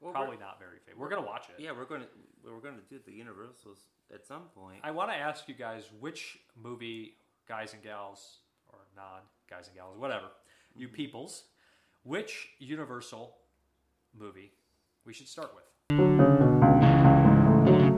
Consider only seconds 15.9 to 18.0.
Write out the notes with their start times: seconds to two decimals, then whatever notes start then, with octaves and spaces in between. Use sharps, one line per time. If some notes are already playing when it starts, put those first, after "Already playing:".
Already playing: D3
15.99 F#3
16.19 C#3
16.41 B2
16.62 C#2
16.82 C#2 C#3 E3
17.04 C#2
17.25 G#2
17.46 A3
17.66 D3 F#3
17.79 C#3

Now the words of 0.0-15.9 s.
Well, Probably not very faithful. We're gonna watch it. Yeah, we're going to we're going to do the Universals at some point. I want to ask you guys which movie, guys and gals, or non guys and gals, whatever, you peoples, which Universal movie we should start with.